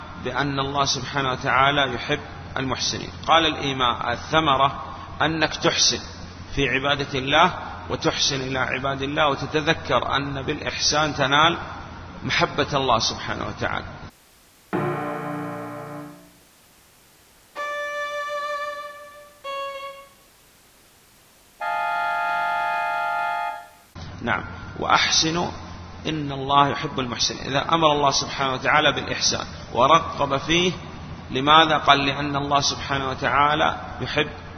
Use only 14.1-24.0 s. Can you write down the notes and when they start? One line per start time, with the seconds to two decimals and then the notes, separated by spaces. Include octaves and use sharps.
14.73 A#1 D3
17.56 D5
19.44 C#5
21.61 D#5 F5 G#5 A5